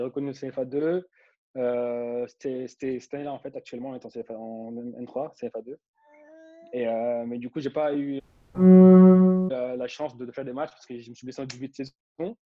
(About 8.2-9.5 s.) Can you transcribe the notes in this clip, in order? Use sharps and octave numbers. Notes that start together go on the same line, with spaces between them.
F#3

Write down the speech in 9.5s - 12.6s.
euh, la chance de, de, faire des matchs parce que je me suis blessé en début de saison.